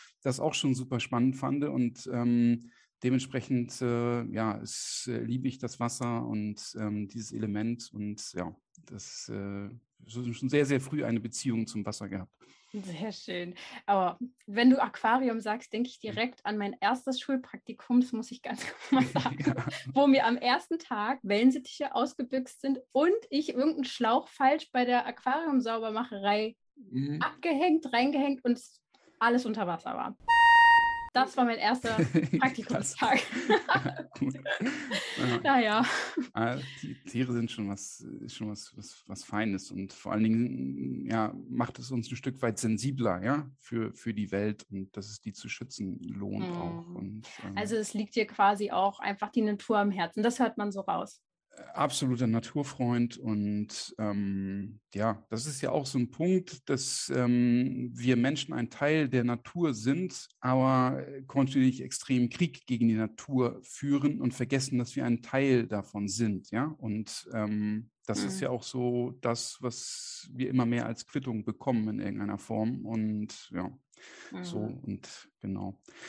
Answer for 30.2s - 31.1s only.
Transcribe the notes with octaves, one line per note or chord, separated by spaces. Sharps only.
A#5